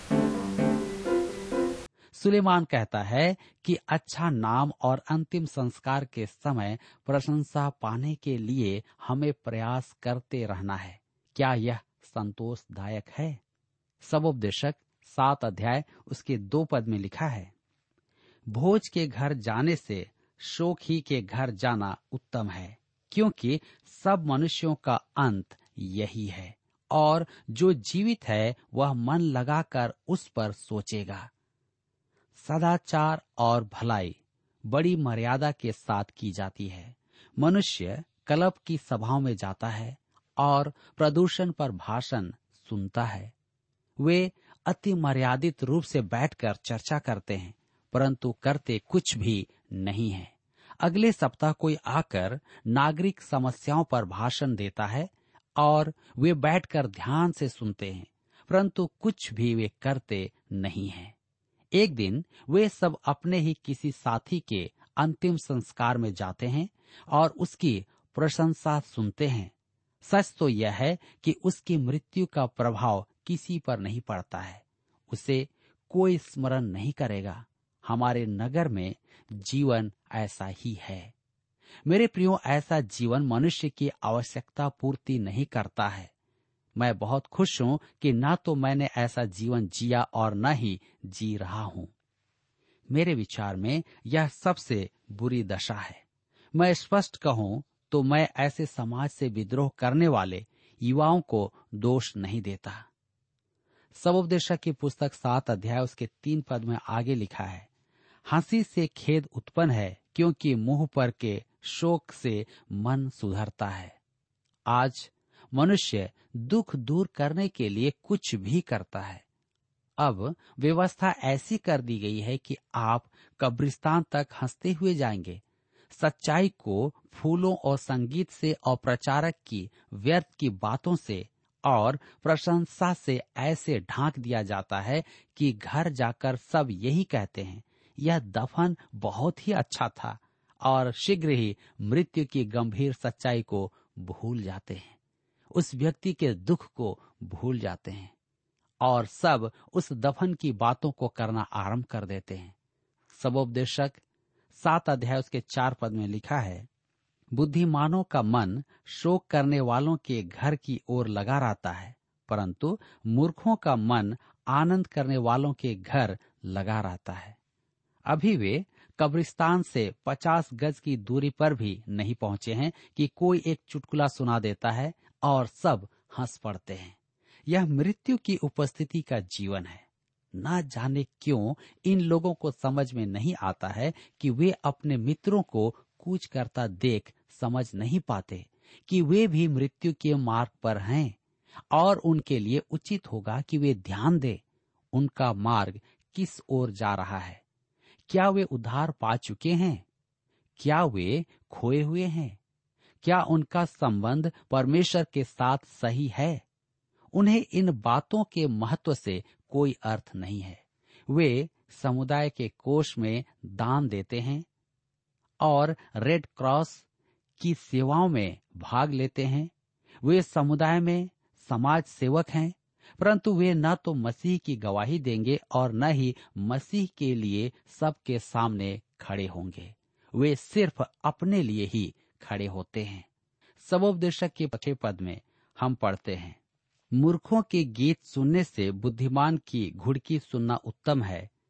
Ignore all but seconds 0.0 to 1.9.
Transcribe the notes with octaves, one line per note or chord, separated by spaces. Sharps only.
D3 A3 C4 G4
G2
D3 A3 C4 G4
G3
C4 F4 B4
G3
C4 F4 B4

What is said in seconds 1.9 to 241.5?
सुलेमान कहता है कि अच्छा नाम और अंतिम संस्कार के समय प्रशंसा पाने के लिए हमें प्रयास करते रहना है। क्या यह संतोषदायक है? सबोपदेशक सात अध्याय, उसके दो पद में लिखा है, भोज के घर जाने से शोक ही के घर जाना उत्तम है, क्योंकि सब मनुष्यों का अंत यही है, और जो जीवित है वह मन लगाकर उस पर सोचेगा। सदाचार और भलाई बड़ी मर्यादा के साथ की जाती है। मनुष्य क्लब की सभाओं में जाता है और प्रदूषण पर भाषण सुनता है। वे अति मर्यादित रूप से बैठकर चर्चा करते हैं, परंतु करते कुछ भी नहीं है। अगले सप्ताह कोई आकर नागरिक समस्याओं पर भाषण देता है और वे बैठकर ध्यान से सुनते हैं, परंतु कुछ भी वे करते नहीं हैं। एक दिन वे सब अपने ही किसी साथी के अंतिम संस्कार में जाते हैं और उसकी प्रशंसा सुनते हैं। सच तो यह है कि उसकी मृत्यु का प्रभाव किसी पर नहीं पड़ता है। उसे कोई स्मरण नहीं करेगा। हमारे नगर में जीवन ऐसा ही है। मेरे प्रियो, ऐसा जीवन मनुष्य की आवश्यकता पूर्ति नहीं करता है। मैं बहुत खुश हूँ कि ना तो मैंने ऐसा जीवन जिया और न ही जी रहा हूँ। मेरे विचार में यह सबसे बुरी दशा है। मैं स्पष्ट कहूँ तो मैं ऐसे समाज से विद्रोह करने वाले युवाओं को दोष नहीं देता। सबोपदेशक की पुस्तक सात अध्याय, उसके तीन पद में आगे लिखा है, हँसी से खेद उत्पन्न है, क्योंकि मुँह पर के शोक से मन सुधरता है। आज मनुष्य दुख दूर करने के लिए कुछ भी करता है। अब व्यवस्था ऐसी कर दी गई है कि आप कब्रिस्तान तक हँसते हुए जाएँगे। सच्चाई को फूलों और संगीत से और प्रचारक की व्यर्थ की बातों से और प्रशंसा से ऐसे ढांक दिया जाता है कि घर जाकर सब यही कहते हैं, यह दफन बहुत ही अच्छा था और शीघ्र ही मृत्यु की गंभीर सच्चाई को भूल जाते हैं, उस व्यक्ति के दुख को भूल जाते हैं और सब उस दफन की बातों को करना आरंभ कर देते हैं। सबोपदेशक सात अध्याय उसके चार पद में लिखा है बुद्धिमानों का मन शोक करने वालों के घर की ओर लगा रहता है, परंतु मूर्खों का मन आनंद करने वालों के घर लगा रहता है। अभी वे कब्रिस्तान से पचास गज की दूरी पर भी नहीं पहुँचे हैं कि कोई एक चुटकुला सुना देता है और सब हंस पड़ते हैं। यह मृत्यु की उपस्थिति का जीवन है। ना जाने क्यों इन लोगों को समझ में नहीं आता है कि वे अपने मित्रों को कूच करता देख समझ नहीं पाते कि वे भी मृत्यु के मार्ग पर हैं और उनके लिए उचित होगा कि वे ध्यान दें, उनका मार्ग किस ओर जा रहा है। क्या वे उधार पा चुके हैं? क्या वे खोए हुए हैं? क्या उनका संबंध परमेश्वर के साथ सही है? उन्हें इन बातों के महत्व से कोई अर्थ नहीं है। वे समुदाय के कोष में दान देते हैं और रेड क्रॉस की सेवाओं में भाग लेते हैं। वे समुदाय में समाज सेवक हैं, परंतु वे न तो मसीह की गवाही देंगे और न ही मसीह के लिए सबके सामने खड़े होंगे। वे सिर्फ़ अपने लिए ही खड़े होते हैं। सबोपदेशक के पक्षे पद में हम पढ़ते हैं। मूर्खों के गीत सुनने से बुद्धिमान की घुड़की सुनना उत्तम है,